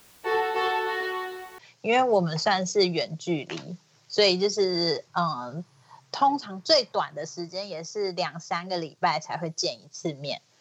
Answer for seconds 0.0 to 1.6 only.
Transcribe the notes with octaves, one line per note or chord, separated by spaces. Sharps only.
F#4 A4
F#4 A4
F#4